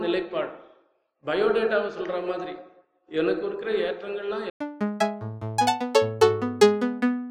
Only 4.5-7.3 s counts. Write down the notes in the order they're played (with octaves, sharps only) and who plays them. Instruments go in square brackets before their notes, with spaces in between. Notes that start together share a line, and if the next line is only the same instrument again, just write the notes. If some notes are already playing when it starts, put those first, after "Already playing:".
[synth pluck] D4
G#3
G#3 E5 G#5
A2
A2
B3 G#5
F#5 A5
B3
A4 C#5
A2
G#2 F#4 A4
B3
G#3 G#4
B3
B3